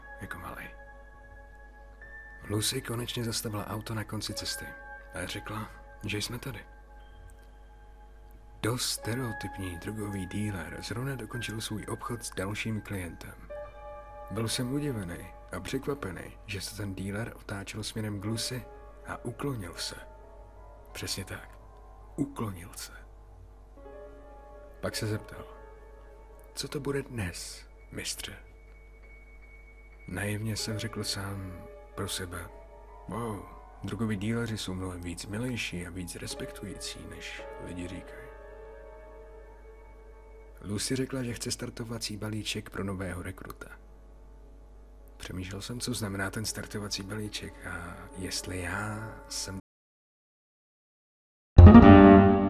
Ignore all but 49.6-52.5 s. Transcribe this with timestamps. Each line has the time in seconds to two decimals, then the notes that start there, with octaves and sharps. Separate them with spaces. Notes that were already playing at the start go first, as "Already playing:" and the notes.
51.58 F2
51.66 G#3
51.74 A#3
51.82 G2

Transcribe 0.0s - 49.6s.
jako malý. Lucy konečně zastavila auto na konci cesty a řekla, že jsme tady. Dost stereotypní drogový díler zrovna dokončil svůj obchod s dalším klientem. Byl jsem udivený a překvapený, že se ten díler otáčel směrem k Lucy a uklonil se. Přesně tak. Uklonil se. Pak se zeptal, co to bude dnes, mistře? Naivně jsem řekl sám pro sebe, wow, drogoví díleři jsou mnohem víc milejší a víc respektující, než lidi říkají. Lucy řekla, že chce startovací balíček pro nového rekruta. Přemýšlel jsem, co znamená ten startovací balíček a jestli já jsem